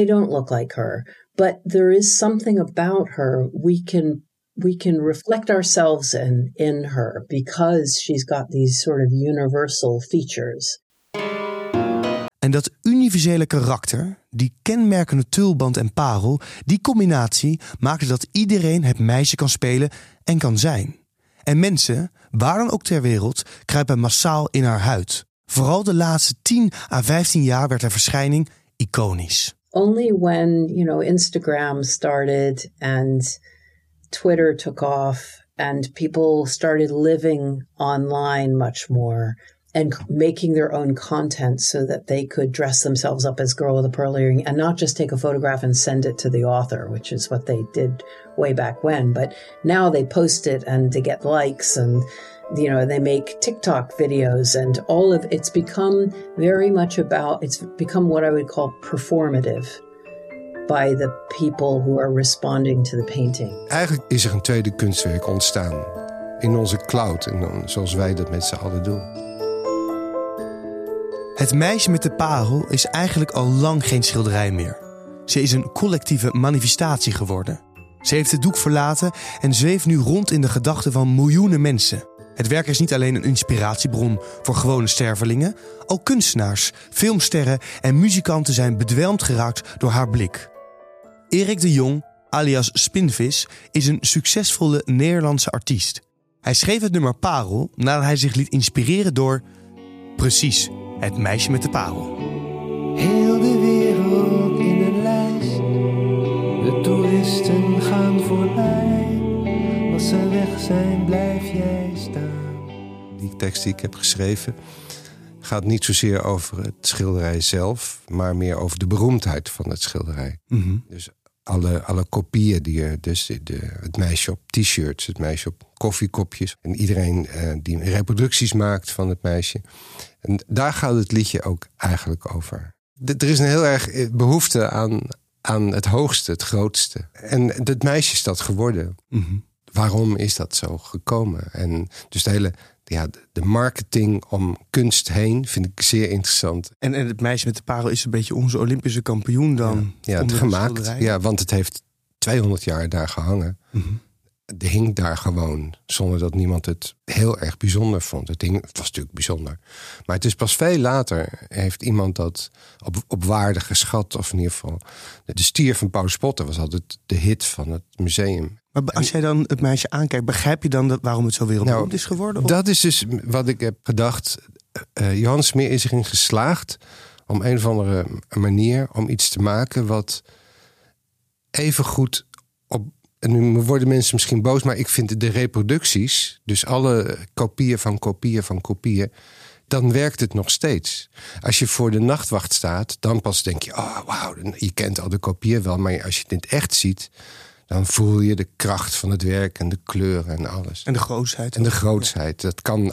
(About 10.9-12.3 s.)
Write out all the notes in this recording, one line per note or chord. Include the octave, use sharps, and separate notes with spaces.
G3 G#3
A#2 F#3
C3 B4 D#5